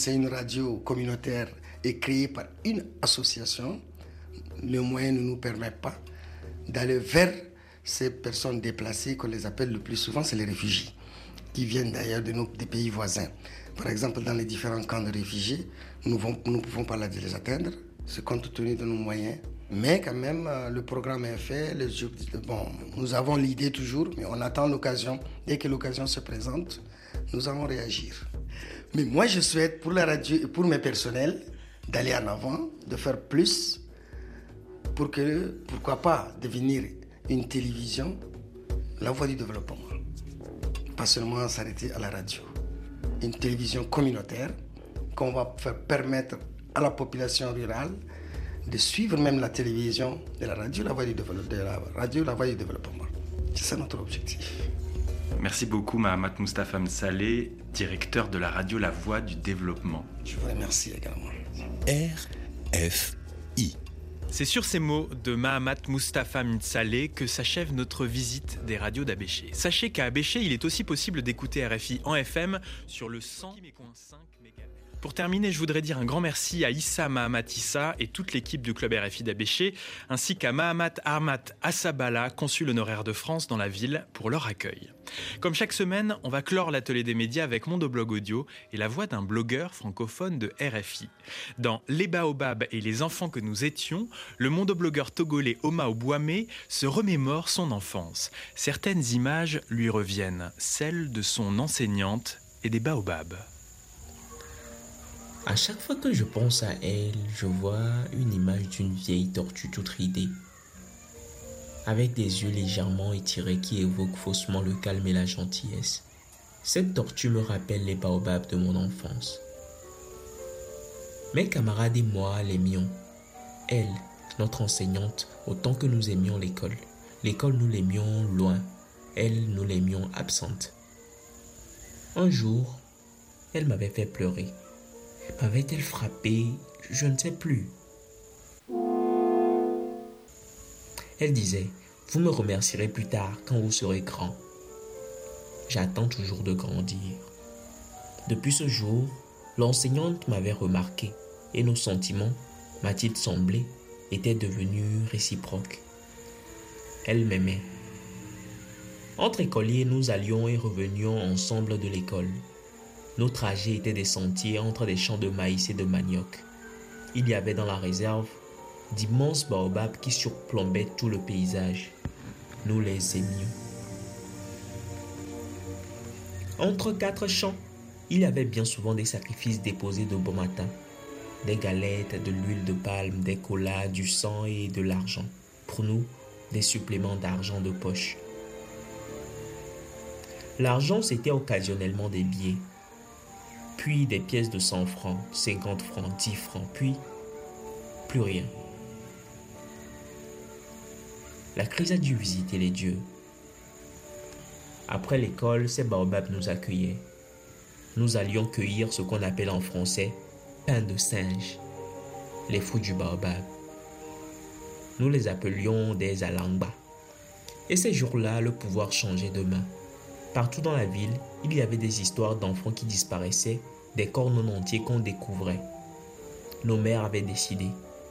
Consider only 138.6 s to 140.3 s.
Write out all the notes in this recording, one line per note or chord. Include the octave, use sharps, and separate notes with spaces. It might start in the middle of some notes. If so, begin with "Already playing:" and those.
A3 B3 F4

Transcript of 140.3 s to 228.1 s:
Elle disait, vous me remercierez plus tard quand vous serez grand. J'attends toujours de grandir. Depuis ce jour, l'enseignante m'avait remarqué et nos sentiments, m'a-t-il semblé, étaient devenus réciproques. Elle m'aimait. Entre écoliers, nous allions et revenions ensemble de l'école. Nos trajets étaient des sentiers entre des champs de maïs et de manioc. Il y avait dans la réserve d'immenses baobabs qui surplombaient tout le paysage. Nous les aimions. Entre quatre champs, il y avait bien souvent des sacrifices déposés de bon matin. Des galettes, de l'huile de palme, des colas, du sang et de l'argent. Pour nous, des suppléments d'argent de poche. L'argent, c'était occasionnellement des billets, puis des pièces de 100 francs, 50 francs, 10 francs, puis plus rien. La crise a dû visiter les dieux. Après l'école, ces baobabs nous accueillaient. Nous allions cueillir ce qu'on appelle en français pain de singe, les fruits du baobab. Nous les appelions des alangba. Et ces jours-là, le pouvoir changeait de main. Partout dans la ville, il y avait des histoires d'enfants qui disparaissaient, des corps non entiers qu'on découvrait. Nos mères avaient décidé.